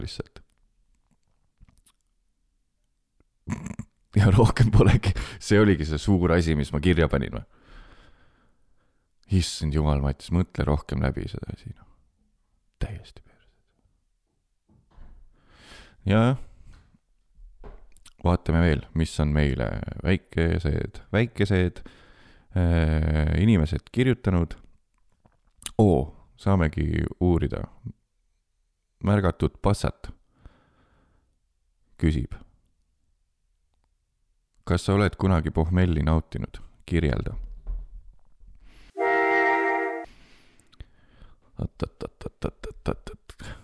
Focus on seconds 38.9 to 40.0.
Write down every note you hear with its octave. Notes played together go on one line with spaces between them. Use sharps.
E4 G4 A#4 F5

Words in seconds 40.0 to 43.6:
Oot-oot-oot-oot-oot-oot-oot,